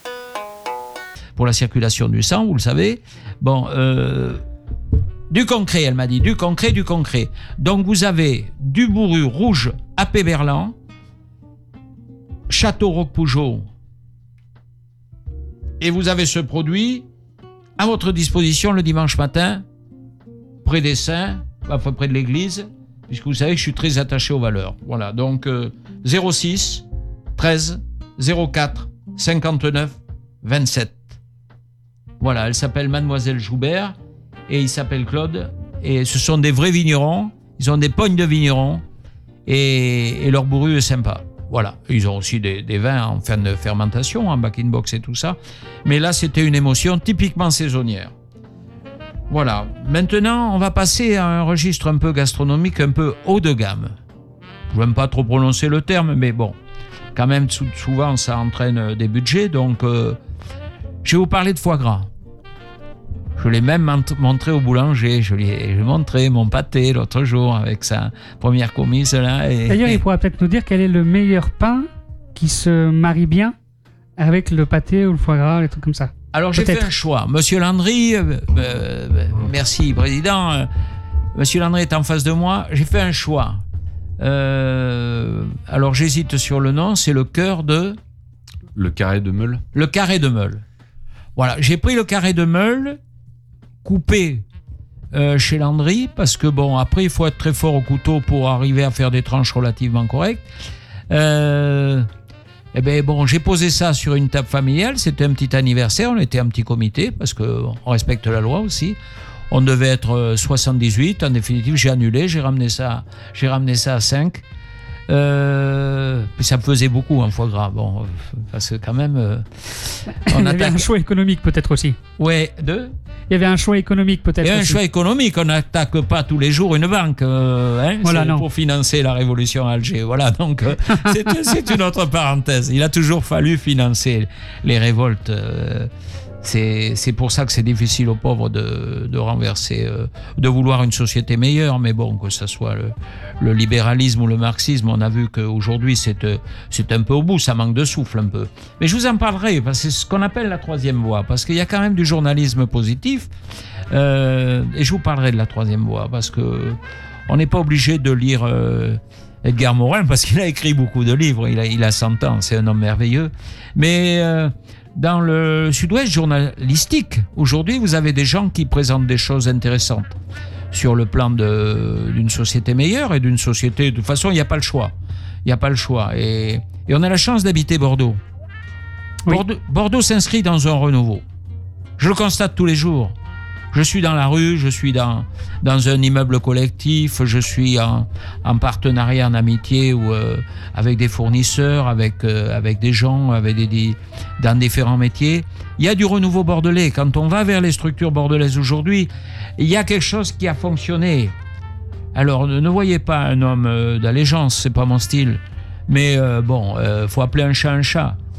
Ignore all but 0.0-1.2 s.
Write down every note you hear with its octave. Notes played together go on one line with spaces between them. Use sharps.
B3
G#3
B2
F#4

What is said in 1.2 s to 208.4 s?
pour la circulation du sang, vous le savez. Bon, euh, du concret, elle m'a dit, du concret, du concret. Donc vous avez du bourru rouge à Péberlan, Château Roquepougeot, et vous avez ce produit à votre disposition le dimanche matin, près des saints, enfin près de l'église, puisque vous savez que je suis très attaché aux valeurs. Voilà, donc euh, 06 13 04 59 27. Voilà, elle s'appelle Mademoiselle Joubert et il s'appelle Claude. Et ce sont des vrais vignerons. Ils ont des pognes de vignerons et, leur bourru est sympa. Voilà. Ils ont aussi des, vins en fin de fermentation, en back in box et tout ça. Mais là, c'était une émotion typiquement saisonnière. Voilà. Maintenant, on va passer à un registre un peu gastronomique, un peu haut de gamme. Je n'aime pas trop prononcer le terme, mais bon, quand même, sou- souvent, ça entraîne des budgets. Donc, euh, je vais vous parler de foie gras. Je l'ai même mont- montré au boulanger. Je lui ai, montré mon pâté l'autre jour avec sa première commise là. Et, D'ailleurs, il pourra peut-être nous dire quel est le meilleur pain qui se marie bien avec le pâté ou le foie gras, les trucs comme ça. Alors j'ai fait un choix. Monsieur Landry, euh, euh, euh, merci président. Monsieur Landry est en face de moi. J'ai fait un choix. Euh, alors j'hésite sur le nom. C'est le cœur de Le carré de meule. le carré de meule. Voilà, j'ai pris le carré de meule coupé euh, chez Landry parce que bon après il faut être très fort au couteau pour arriver à faire des tranches relativement correctes. Euh, eh ben bon, j'ai posé ça sur une table familiale. C'était un petit anniversaire. On était un petit comité parce que on respecte la loi aussi. On devait être euh, 78. En définitive, j'ai annulé. J'ai ramené ça. J'ai ramené ça à 5. Euh, puis ça me faisait beaucoup un foie gras. Bon, parce que quand même, euh, on il y avait un choix économique peut-être aussi. Ouais, deux. Il y avait un choix économique peut-être Et un aussi. choix économique, on n'attaque pas tous les jours une banque euh, hein, Voilà, c'est non. pour financer la révolution à Alger. Voilà, donc euh, c'est une autre parenthèse. Il a toujours fallu financer les révoltes. C'est pour ça que c'est difficile aux pauvres de, de renverser, euh, de vouloir une société meilleure. Mais bon, que ce soit le, libéralisme ou le marxisme, on a vu qu'aujourd'hui c'est euh, c'est un peu au bout, ça manque de souffle un peu. Mais je vous en parlerai, parce que c'est ce qu'on appelle la troisième voie, parce qu'il y a quand même du journalisme positif. Euh, et je vous parlerai de la troisième voie, parce que on n'est pas obligé de lire Edgar Morin, parce qu'il a écrit beaucoup de livres, il a, il a 100 ans, c'est un homme merveilleux. Mais dans le sud-ouest journalistique, aujourd'hui, vous avez des gens qui présentent des choses intéressantes sur le plan d'une société meilleure et d'une société. De toute façon, il n'y a pas le choix. Il n'y a pas le choix. Et, et on a la chance d'habiter Bordeaux. Oui. Bordeaux, Bordeaux s'inscrit dans un renouveau. Je le constate tous les jours. Je suis dans la rue, je suis dans, dans un immeuble collectif, je suis en, en partenariat, en amitié ou euh, avec des fournisseurs, avec, euh, avec des gens, avec des, dans différents métiers. Il y a du renouveau bordelais. Quand on va vers les structures bordelaises aujourd'hui, il y a quelque chose qui a fonctionné. Alors ne, voyez pas un homme euh, d'allégeance, c'est pas mon style. Mais euh, bon, faut appeler un chat un chat.